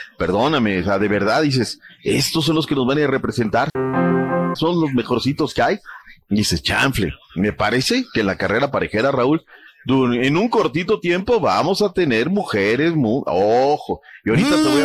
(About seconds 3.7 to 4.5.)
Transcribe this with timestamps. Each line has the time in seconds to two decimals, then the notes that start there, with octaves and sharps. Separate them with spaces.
3.75 C3
3.93 F3 C4
4.11 C3
4.29 F3 C4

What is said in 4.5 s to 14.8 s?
Son los mejorcitos que hay. Y dices, chanfle. Me parece que en la carrera parejera, Raúl, en un cortito tiempo vamos a tener mujeres, mu- ojo, y ahorita te voy a